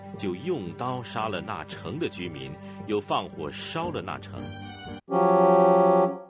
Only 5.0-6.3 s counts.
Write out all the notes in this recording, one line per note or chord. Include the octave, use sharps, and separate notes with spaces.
F3 F#3 C#4 G4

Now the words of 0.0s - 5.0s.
就用刀杀了那城的居民，又放火烧了那城，